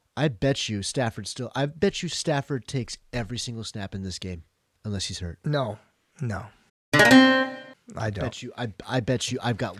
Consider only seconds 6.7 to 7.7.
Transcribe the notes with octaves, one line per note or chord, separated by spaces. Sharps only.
D3
G#3
A#3
C4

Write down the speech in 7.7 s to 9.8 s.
I don't. Bet you. I, I bet you. I've got